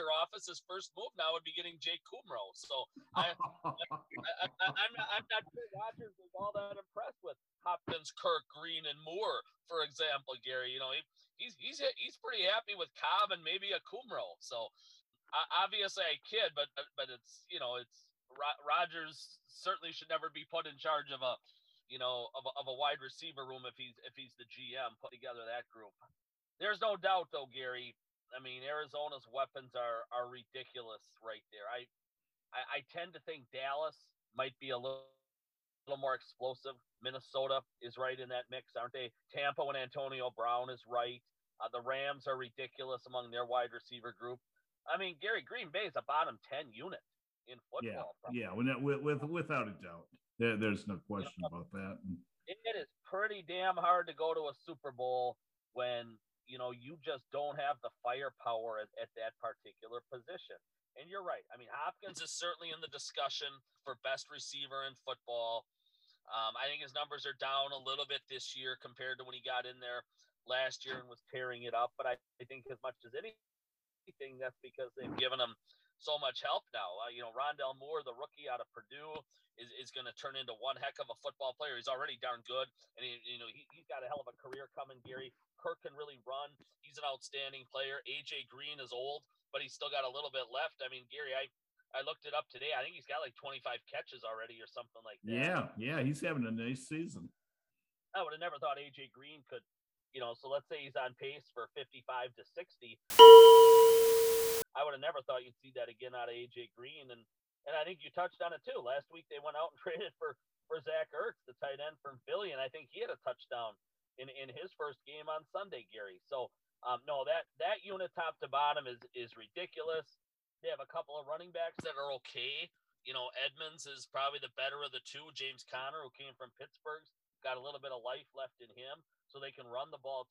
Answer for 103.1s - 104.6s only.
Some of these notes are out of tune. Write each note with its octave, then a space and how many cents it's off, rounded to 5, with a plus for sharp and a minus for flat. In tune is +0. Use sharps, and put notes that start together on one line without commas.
A#4 -40 B5 -25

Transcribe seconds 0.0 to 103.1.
office, his first move now would be getting Jake Kumerow. So I, I'm not, I'm not sure Rodgers was all that impressed with Hopkins, Kirk, Green, and Moore, for example. Gary, you know, he, he's he's he's pretty happy with Cobb and maybe a Kumerow. So obviously, I kid, but but it's you know it's Rodgers certainly should never be put in charge of a, you know, of a, of a wide receiver room if he's if he's the GM put together that group. There's no doubt though, Gary. I mean, Arizona's weapons are are ridiculous right there. I I, I tend to think Dallas might be a little, little more explosive. Minnesota is right in that mix, aren't they? Tampa and Antonio Brown is right. Uh, the Rams are ridiculous among their wide receiver group. I mean, Gary Green Bay is a bottom ten unit in football. Yeah, yeah, with, with, without a doubt, there, there's no question about that. It is pretty damn hard to go to a Super Bowl when you know you just don't have the firepower at, at that particular position. And you're right. I mean, Hopkins is certainly in the discussion for best receiver in football. Um, I think his numbers are down a little bit this year compared to when he got in there last year and was tearing it up. But I, I think as much as anything, that's because they've given him so much help now. Uh, you know, Rondale Moore, the rookie out of Purdue, is, is going to turn into one heck of a football player. He's already darn good, and he, you know he, he's got a hell of a career coming. Gary Kirk can really run. He's an outstanding player. AJ Green is old, but he's still got a little bit left. I mean, Gary, I I looked it up today. I think he's got like 25 catches already or something like that. Yeah, yeah, he's having a nice season. I would have never thought AJ Green could, you know. So let's say he's on pace for 55 to 60.